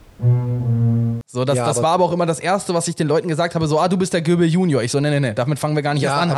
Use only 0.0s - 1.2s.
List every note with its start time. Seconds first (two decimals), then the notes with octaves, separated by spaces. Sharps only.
0.19 B2
0.60 A#2